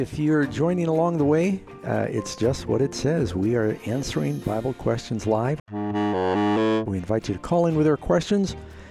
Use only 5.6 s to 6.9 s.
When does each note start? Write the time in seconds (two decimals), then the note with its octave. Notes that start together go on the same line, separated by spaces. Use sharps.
5.71 G#2
5.92 G#2
6.14 F#2
6.35 G#2
6.57 A2